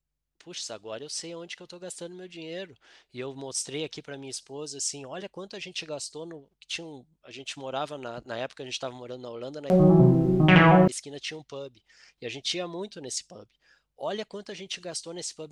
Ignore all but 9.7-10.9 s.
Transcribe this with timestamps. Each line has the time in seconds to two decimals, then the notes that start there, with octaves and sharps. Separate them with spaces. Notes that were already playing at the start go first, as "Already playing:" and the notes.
Already playing: F#3
9.79 D#3
9.90 E3
9.99 C3
10.10 E3
10.25 F#3
10.40 D#3
10.48 F#3
10.56 E3
10.71 F#3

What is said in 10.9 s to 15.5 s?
esquina tinha um pub. E a gente ia muito nesse pub. Olha quanto a gente gastou nesse pub.